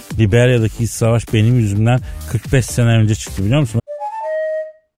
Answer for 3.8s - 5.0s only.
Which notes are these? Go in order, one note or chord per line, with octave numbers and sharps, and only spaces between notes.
D5
G#5
A5
D#5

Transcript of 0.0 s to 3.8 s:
Liberya'daki iç savaş benim yüzümden 45 sene önce çıktı biliyor musun?